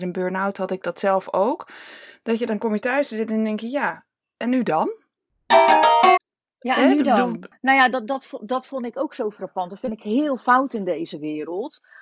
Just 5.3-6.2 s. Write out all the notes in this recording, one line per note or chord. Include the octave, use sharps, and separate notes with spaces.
E4 G4 A5 A#5
D#4 G5 G#5
A#4 D#5 F5
F4 F#4 C5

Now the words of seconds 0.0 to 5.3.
een burn-out had ik dat zelf ook. Dat je dan kom je thuis zitten en denk je, ja, en nu dan?